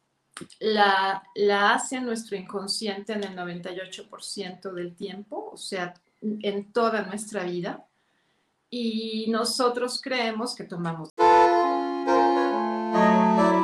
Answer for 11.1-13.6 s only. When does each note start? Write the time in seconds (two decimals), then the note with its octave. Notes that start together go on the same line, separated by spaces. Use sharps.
11.19 F4 A4 B4
11.63 C#4
12.06 F4 A#4 C5
12.36 B4 C#5
12.50 A3
12.93 F#3 C#5 D#5
13.37 E4 D5 E5